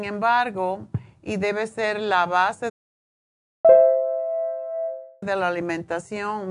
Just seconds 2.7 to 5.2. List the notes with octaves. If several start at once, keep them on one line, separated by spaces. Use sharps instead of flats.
C5 E5